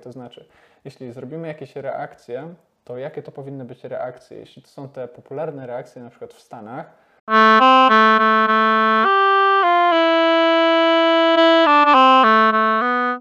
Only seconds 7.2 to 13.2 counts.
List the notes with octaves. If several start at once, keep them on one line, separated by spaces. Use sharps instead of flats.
A3
C4
A3
A3
A3
G4
F4
E4
E4
D4
D4
C4
A3
A3
B3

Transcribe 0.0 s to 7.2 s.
To znaczy, jeśli zrobimy jakieś reakcje, to jakie to powinny być reakcje? Jeśli to są te popularne reakcje na przykład w Stanach,